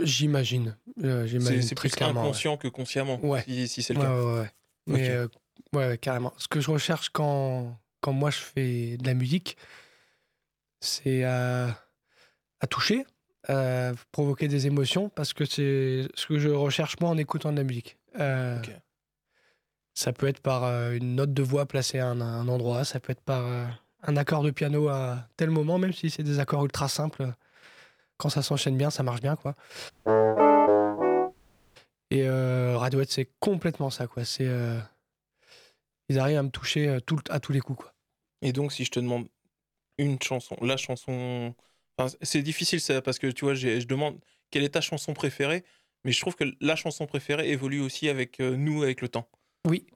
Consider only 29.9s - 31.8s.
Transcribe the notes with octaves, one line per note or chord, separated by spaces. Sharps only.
A2
G#3 D4 A4
G#2
E3 B3 D4 F#4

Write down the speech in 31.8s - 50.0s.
Et Radiohead, c'est complètement ça, quoi. C'est ils arrivent à me toucher tout, à tous les coups, quoi. Et donc, si je te demande une chanson, la chanson. enfin, c'est difficile ça, parce que tu vois, je demande quelle est ta chanson préférée, mais je trouve que la chanson préférée évolue aussi avec euh, nous, avec le temps. Oui.